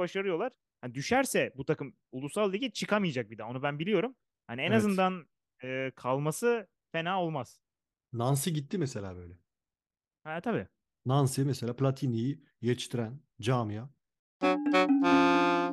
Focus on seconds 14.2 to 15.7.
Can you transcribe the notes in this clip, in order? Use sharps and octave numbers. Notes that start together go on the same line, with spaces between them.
F#3 D4
D4
F#3
C#4
F3
C#4
D4